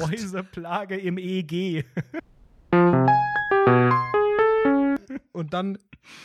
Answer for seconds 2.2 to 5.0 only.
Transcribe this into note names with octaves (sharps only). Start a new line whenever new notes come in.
F3
C3
G#5
G#6
G4
B2
C6
G#4
A4
C#4